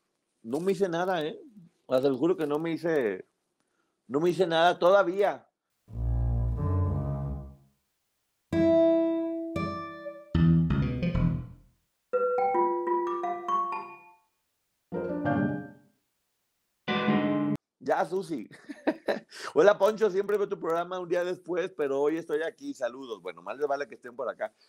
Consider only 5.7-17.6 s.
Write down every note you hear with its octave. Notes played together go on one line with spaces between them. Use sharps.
A#1
F#2 D3
C#2
E4
D5
E2
C#2
B2
F3
E1
B4
G5
F4
F4
D6
F5
C#6
A5
F3 A#4 C5
D4
A#2 D3 C#4 D4 F5 G6
C3 G#3
G#3 F#4 B4 D5 F#5
D3 G#3 D#4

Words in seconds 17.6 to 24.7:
Ya, Susi. Hola, Poncho, siempre veo tu programa un día después, pero hoy estoy aquí. Saludos. Bueno, más les vale que estén por acá.